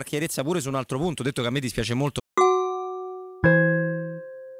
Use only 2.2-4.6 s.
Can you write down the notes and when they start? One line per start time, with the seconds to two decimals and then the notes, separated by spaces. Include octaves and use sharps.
2.37 F#4 F#5 D6
3.44 E3 C5 G#6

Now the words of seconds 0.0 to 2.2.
chiarezza pure su un altro punto, ho detto che a me dispiace molto